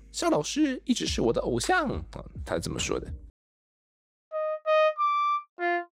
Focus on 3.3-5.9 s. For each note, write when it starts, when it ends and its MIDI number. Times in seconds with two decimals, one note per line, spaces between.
4.32 4.54 75
4.66 4.88 75
4.98 5.36 86
5.60 5.78 65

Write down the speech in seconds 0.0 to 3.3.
肖老师一直是我的偶像啊，他是这么说的。